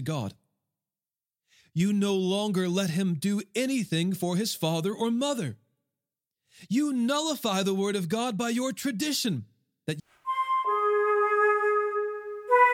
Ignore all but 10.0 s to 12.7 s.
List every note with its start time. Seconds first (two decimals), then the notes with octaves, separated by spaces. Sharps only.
10.25 C6
10.66 G#4
12.48 B4